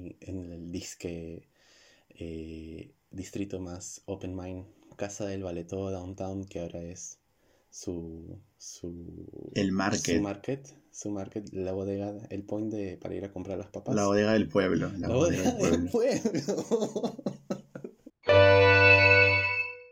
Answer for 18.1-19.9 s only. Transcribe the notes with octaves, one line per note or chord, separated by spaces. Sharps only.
G2 B4 D5 C#7 E7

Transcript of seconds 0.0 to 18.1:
en, el disque distrito más open mind, Casa del Valeto Downtown, que ahora es su, su, el market. Su market, su market, la bodega, el point de, para ir a comprar las papas. La bodega del pueblo. La, bodega, del pueblo.